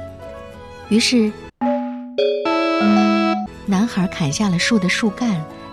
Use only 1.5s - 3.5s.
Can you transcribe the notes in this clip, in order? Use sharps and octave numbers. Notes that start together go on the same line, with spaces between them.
B3 D5
G#4 C#5 D5
E4 A5
G#3
F#5